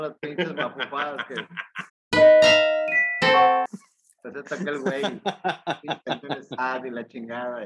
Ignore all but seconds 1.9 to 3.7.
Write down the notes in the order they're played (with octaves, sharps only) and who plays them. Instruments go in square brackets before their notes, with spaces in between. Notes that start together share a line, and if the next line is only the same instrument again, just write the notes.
[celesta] D#4 D#5 [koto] B4
[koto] E5 F5 A#5
[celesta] B6 D#7
[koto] C4 A4
[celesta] C5 F#5 C#6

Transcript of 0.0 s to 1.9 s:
Las pinches mapupadas que